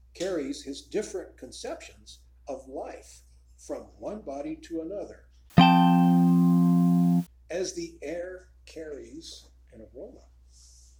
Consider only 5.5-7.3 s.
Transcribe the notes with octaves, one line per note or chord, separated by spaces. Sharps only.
F3 C4 G5 A5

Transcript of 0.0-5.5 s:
carries his different conceptions of life from one body to another,